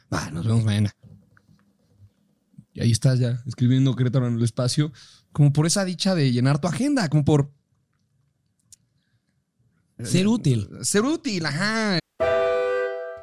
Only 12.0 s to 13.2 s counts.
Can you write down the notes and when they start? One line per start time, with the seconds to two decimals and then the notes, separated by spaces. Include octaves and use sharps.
12.20 G4 B4 E5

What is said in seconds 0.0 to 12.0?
Va, nos vemos mañana. Y ahí estás ya, escribiendo Querétaro en el espacio, como por esa dicha de llenar tu agenda, como por Ser útil. ser útil, ajá.